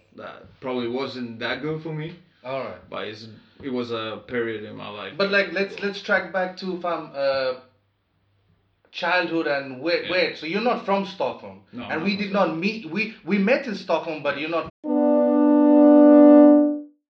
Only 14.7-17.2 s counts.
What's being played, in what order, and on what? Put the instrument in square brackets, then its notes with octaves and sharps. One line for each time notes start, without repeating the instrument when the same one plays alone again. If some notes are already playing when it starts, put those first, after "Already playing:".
[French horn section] B3 D4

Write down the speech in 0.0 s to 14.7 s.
that probably wasn't that good for me, All right. but it's, it was a period in my life. But like let's let's track back to fam uh childhood and where Yeah. where so you're not from Stockholm. No, and we did from not meet we we met in Stockholm but you're not